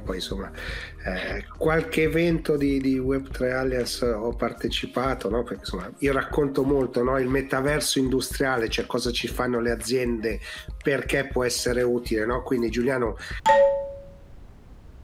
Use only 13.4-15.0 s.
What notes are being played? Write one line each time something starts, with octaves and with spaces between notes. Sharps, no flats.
C#5 A5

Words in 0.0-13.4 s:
Poi insomma, eh, qualche evento di, di Web3 Alliance ho partecipato, no? Perché insomma, io racconto molto no? il metaverso industriale, cioè cosa ci fanno le aziende, perché può essere utile, no? Quindi Giuliano